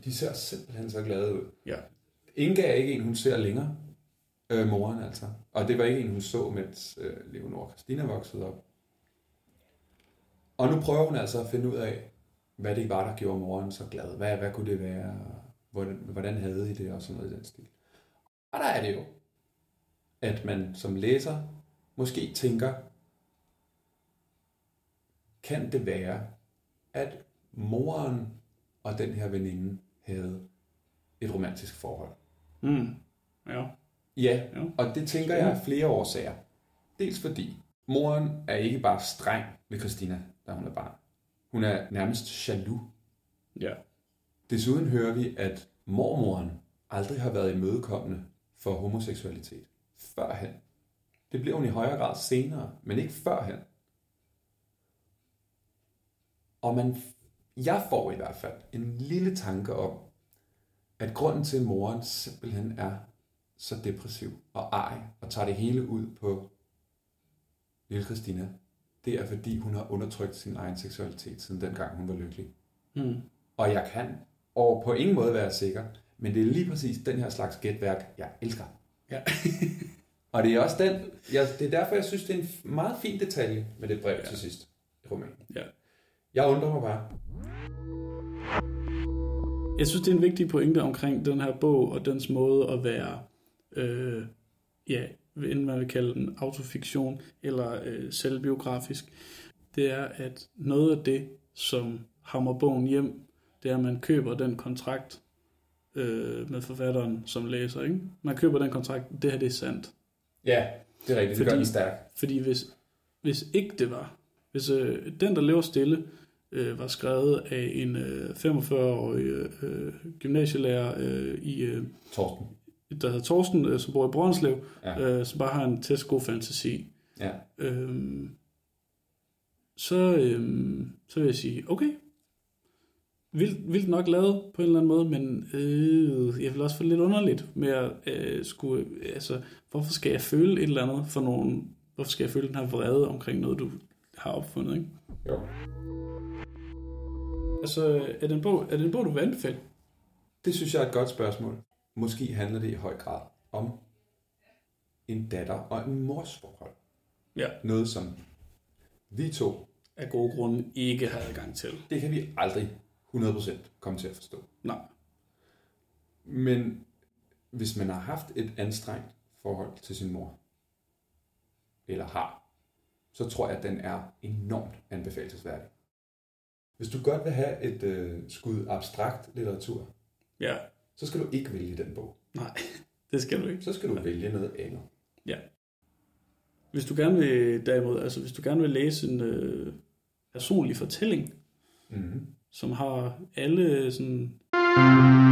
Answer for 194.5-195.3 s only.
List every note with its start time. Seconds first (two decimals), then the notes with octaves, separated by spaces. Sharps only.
194.53 F4
194.77 C3
195.00 C3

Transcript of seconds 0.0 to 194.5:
De ser simpelthen så glade ud. Ja, Inga er ikke en, hun ser længere, øh, moren altså. Og det var ikke en, hun så, mens øh, Leonor Christina voksede op. Og nu prøver hun altså at finde ud af, hvad det var, der gjorde moren så glad. Hvad, hvad kunne det være? Hvordan, hvordan havde I det? Og sådan noget i den stil. Og der er det jo, at man som læser måske tænker, kan det være, at moren og den her veninde havde et romantisk forhold? Mm. Ja. Ja, Ja. og det tænker jeg af flere årsager. Dels fordi moren er ikke bare streng ved Christina, da hun er barn. Hun er nærmest jaloux. Ja. Desuden hører vi, at mormoren aldrig har været imødekommende for homoseksualitet. Førhen. Det bliver hun i højere grad senere, men ikke førhen. Og man, jeg får i hvert fald en lille tanke om, at grunden til, at moren simpelthen er så depressiv og ej, og tager det hele ud på lille Christina, det er fordi, hun har undertrykt sin egen seksualitet, siden dengang hun var lykkelig. Mm. Og jeg kan og på ingen måde være sikker, men det er lige præcis den her slags gætværk, jeg elsker. Ja. Og det er også den, jeg, det er derfor, jeg synes, det er en meget fin detalje med det brev ja. til sidst i romanen. ja. Jeg undrer mig bare. Jeg synes, det er en vigtig pointe omkring den her bog og dens måde at være, øh, ja, enten man vil kalde den autofiktion eller øh, selvbiografisk. Det er, at noget af det, som hammer bogen hjem, det er, at man køber den kontrakt øh, med forfatteren som læser. Ikke? Man køber den kontrakt, det her det er sandt. Ja, det er rigtigt. Det gør Fordi- den stærk. Fordi hvis, hvis ikke det var, hvis øh, den, der lever stille, øh, var skrevet af en øh, 45-årig øh, gymnasielærer øh, i, øh, Torsten. Der hedder Torsten, øh, som bor i Brøndslev, Ja. øh, som bare har en god fantasi, Ja. øh, så, øh, så vil jeg sige, okay, vildt, vildt nok lavet på en eller anden måde, men øh, jeg vil også få lidt underligt med at øh, skulle, altså, hvorfor skal jeg føle et eller andet for nogen, hvorfor skal jeg føle den her vrede omkring noget, du har opfundet, ikke? Jo. Altså, er det en bog, er det en bog du vil anbefale? Det synes jeg er et godt spørgsmål. Måske handler det i høj grad om en datter og en mors forhold. Ja. Noget, som vi to, Af gode grunde ikke har adgang til. det kan vi aldrig 100% komme til at forstå. Nej. Men hvis man har haft et anstrengt forhold til sin mor, eller har, så tror jeg, at den er enormt anbefalesværdig. Hvis du godt vil have et øh, skud abstrakt litteratur, Ja. Så skal du ikke vælge den bog. Nej, det skal du ikke. Så skal du vælge noget andet. Ja. Hvis du gerne vil, derimod, altså hvis du gerne vil læse en øh, personlig fortælling, Mm-hmm. som har alle sådan